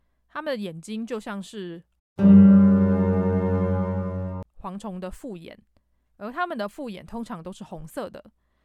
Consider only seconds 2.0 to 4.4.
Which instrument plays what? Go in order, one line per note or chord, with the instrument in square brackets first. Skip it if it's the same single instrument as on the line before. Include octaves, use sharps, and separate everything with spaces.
[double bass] F#2 [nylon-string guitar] G3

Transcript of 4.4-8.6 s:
蝗虫的复眼，而他们的复眼通常都是红色的。